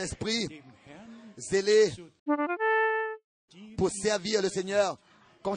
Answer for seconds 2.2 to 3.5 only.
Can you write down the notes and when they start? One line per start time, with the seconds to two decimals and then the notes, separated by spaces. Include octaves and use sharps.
2.27 D4
2.37 D4
2.48 F4
2.58 A4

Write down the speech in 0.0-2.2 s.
esprit, zélé